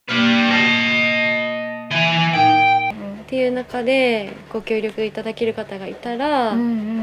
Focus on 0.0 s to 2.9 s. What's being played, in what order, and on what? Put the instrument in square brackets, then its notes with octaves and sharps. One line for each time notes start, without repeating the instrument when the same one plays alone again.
[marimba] B2 A#3 F6 [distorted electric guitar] G3 B4
[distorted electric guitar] D#5 A5
[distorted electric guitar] E3 G#5 [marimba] E5
[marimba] A#2 D#4 G#6 [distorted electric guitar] G5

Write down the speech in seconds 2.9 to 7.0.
っていう中でご協力いただける方がいたら、うんうん。